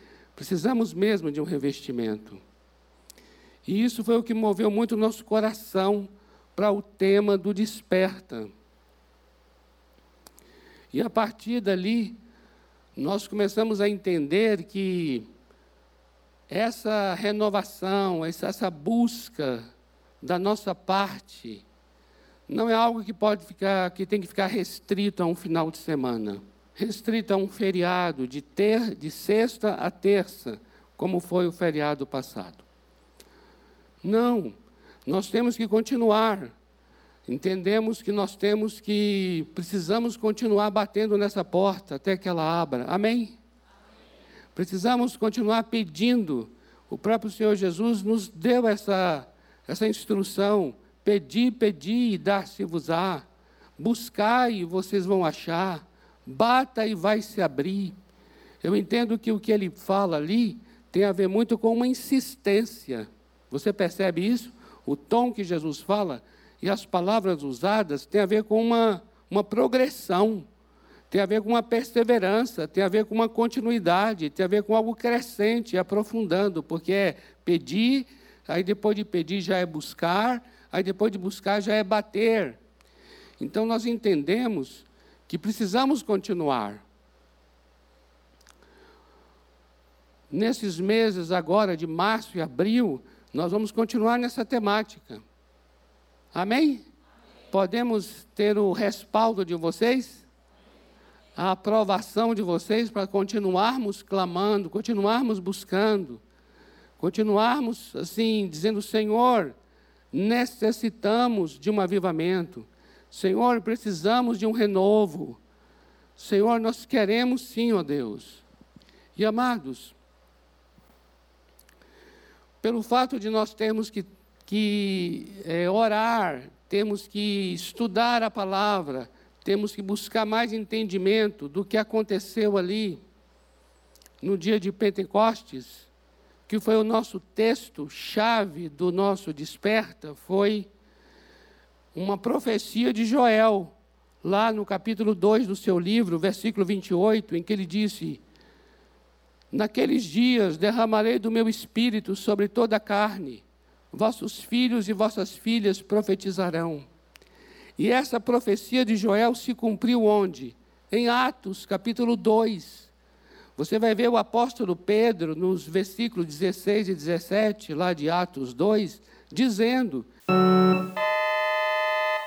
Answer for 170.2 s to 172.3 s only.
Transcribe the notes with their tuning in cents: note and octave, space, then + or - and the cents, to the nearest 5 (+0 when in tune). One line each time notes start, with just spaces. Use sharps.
D3 +0 F#3 +0 E6 +0
D#5 +0 A5 -5 C6 -35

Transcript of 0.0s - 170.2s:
Precisamos mesmo de um revestimento. E isso foi o que moveu muito o nosso coração para o tema do desperta. E a partir dali, nós começamos a entender que essa renovação, essa busca da nossa parte, não é algo que pode ficar, que tem que ficar restrito a um final de semana, restrito a um feriado de ter de sexta a terça, como foi o feriado passado. Não, nós temos que continuar entendemos que nós temos que, precisamos continuar batendo nessa porta até que ela abra. Amém? Amém? Precisamos continuar pedindo. O próprio Senhor Jesus nos deu essa, essa instrução: pedir, pedir e dar-se-vos-á. Buscar e vocês vão achar. Bata e vai se abrir. Eu entendo que o que ele fala ali tem a ver muito com uma insistência. Você percebe isso? O tom que Jesus fala e as palavras usadas têm a ver com uma, uma progressão, tem a ver com uma perseverança, tem a ver com uma continuidade, tem a ver com algo crescente, aprofundando, porque é pedir, aí depois de pedir já é buscar, aí depois de buscar já é bater. Então nós entendemos que precisamos continuar. Nesses meses agora de março e abril, nós vamos continuar nessa temática. Amém? Podemos ter o respaldo de vocês? A aprovação de vocês para continuarmos clamando, continuarmos buscando, continuarmos assim, dizendo: Senhor, necessitamos de um avivamento. Senhor, precisamos de um renovo. Senhor, nós queremos sim, ó Deus. E amados, pelo fato de nós termos que que é, orar, temos que estudar a palavra, temos que buscar mais entendimento do que aconteceu ali no dia de Pentecostes, que foi o nosso texto chave do nosso desperta, foi uma profecia de Joel, lá no capítulo 2 do seu livro, versículo 28, em que ele disse: Naqueles dias derramarei do meu espírito sobre toda a carne vossos filhos e vossas filhas profetizarão. E essa profecia de Joel se cumpriu onde? Em Atos, capítulo 2. Você vai ver o apóstolo Pedro, nos versículos 16 e 17, lá de Atos 2, dizendo,